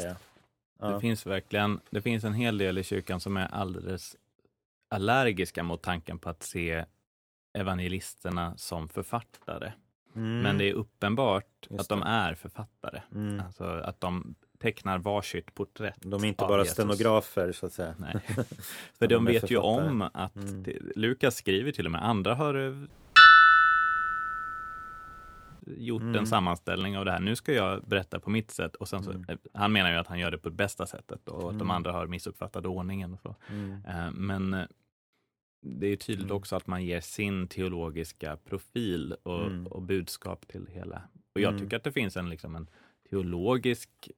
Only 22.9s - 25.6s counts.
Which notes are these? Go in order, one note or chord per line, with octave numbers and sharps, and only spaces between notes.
E6 F#6 A6